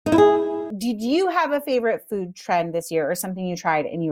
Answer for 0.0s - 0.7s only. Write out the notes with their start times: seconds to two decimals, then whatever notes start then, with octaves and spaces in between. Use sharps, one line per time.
0.06 D#4
0.12 E4
0.18 G#4